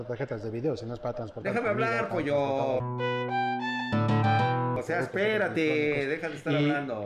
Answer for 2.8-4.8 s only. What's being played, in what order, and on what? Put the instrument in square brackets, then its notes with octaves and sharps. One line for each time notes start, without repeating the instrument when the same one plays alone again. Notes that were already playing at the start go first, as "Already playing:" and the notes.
Already playing: [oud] B2
[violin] B4
G5
A5
[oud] A2 D3
A2 D3
[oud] A2 D3 [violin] G5
[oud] B2 E3